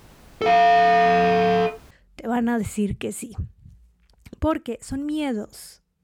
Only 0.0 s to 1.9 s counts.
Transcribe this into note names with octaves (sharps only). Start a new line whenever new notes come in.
A4 F5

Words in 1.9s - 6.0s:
te van a decir que sí. Porque son miedos